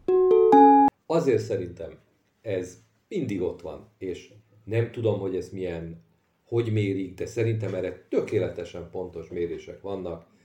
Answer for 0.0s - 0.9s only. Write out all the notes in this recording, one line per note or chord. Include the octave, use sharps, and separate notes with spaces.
F#4
A4
C#4 G#5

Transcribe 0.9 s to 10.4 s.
Azért szerintem ez mindig ott van, és nem tudom, hogy ez milyen, hogy mérik, de szerintem erre tökéletesen pontos mérések vannak,